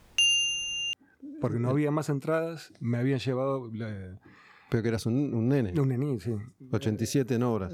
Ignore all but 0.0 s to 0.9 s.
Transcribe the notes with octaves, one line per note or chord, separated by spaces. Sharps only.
F7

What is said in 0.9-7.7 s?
Porque no había más entradas, me habían llevado la- Pero que eras un, un nene. un není, sí. 87 en obras.